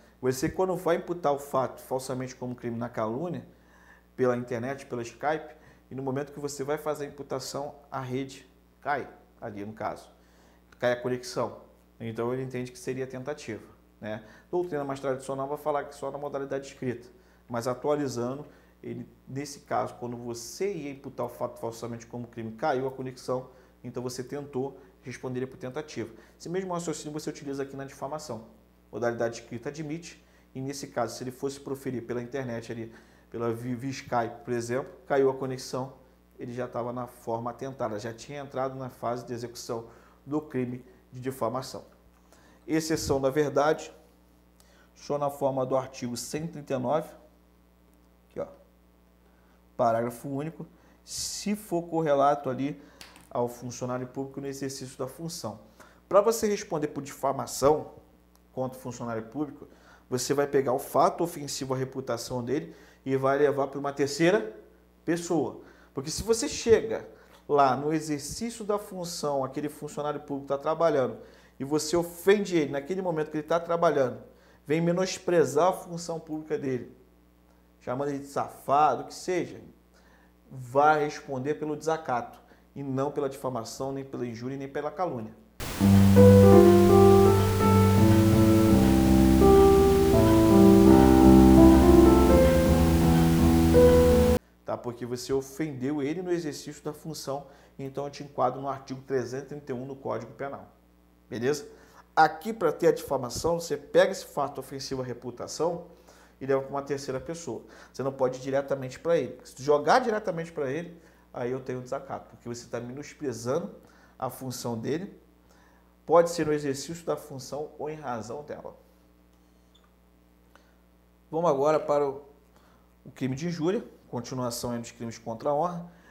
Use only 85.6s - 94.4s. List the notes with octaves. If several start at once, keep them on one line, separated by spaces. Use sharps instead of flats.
G2
G2 B4
G4
G2 F4
G2 G4
G2 A4
G2 A4
A2
A2
C2
C2
E2 G4
E2
A2 E4
G3
C2
C2
D2 E4
F4
D2
A4
E2 C5
E2
E2
E2
D2 B4
A3 A4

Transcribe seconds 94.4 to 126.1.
Tá? Porque você ofendeu ele no exercício da função, então eu te enquadro no artigo 331 do Código Penal. Beleza? Aqui, para ter a difamação, você pega esse fato ofensivo à reputação e leva para uma terceira pessoa. Você não pode ir diretamente para ele. Se jogar diretamente para ele, aí eu tenho desacato, porque você está menosprezando a função dele. Pode ser no exercício da função ou em razão dela. Vamos agora para o, crime de injúria, continuação dos crimes contra a honra.